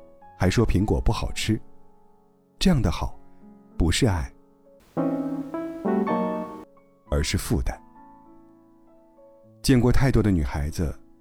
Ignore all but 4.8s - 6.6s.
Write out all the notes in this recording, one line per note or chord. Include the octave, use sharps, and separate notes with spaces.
E3 C4 C#4 D#4
E4
G3 A3 C4 F#4 G4
F#3 A#3 D#4 D#5 A5 C#6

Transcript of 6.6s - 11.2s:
而是负担。见过太多的女孩子，